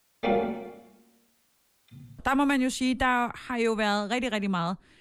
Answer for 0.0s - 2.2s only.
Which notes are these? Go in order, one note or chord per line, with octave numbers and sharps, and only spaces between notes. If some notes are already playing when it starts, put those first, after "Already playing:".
G3 A3 A#3 C#4 F4 F#4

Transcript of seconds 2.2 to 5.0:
Der må man jo sige, der har jo været rigtig, rigtig meget